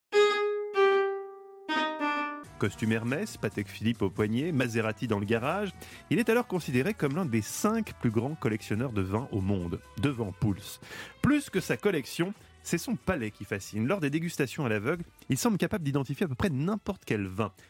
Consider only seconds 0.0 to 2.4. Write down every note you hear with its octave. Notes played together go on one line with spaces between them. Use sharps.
G#4
G4
D#4
D4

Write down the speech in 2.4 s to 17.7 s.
Costume Hermès, Patek Philippe au poignet, Maserati dans le garage. Il est alors considéré comme l'un des cinq plus grands collectionneurs de vin au monde, devant Pouls. Plus que sa collection, c'est son palais qui fascine. Lors des dégustations à l'aveugle, il semble capable d'identifier à peu près n'importe quel vin.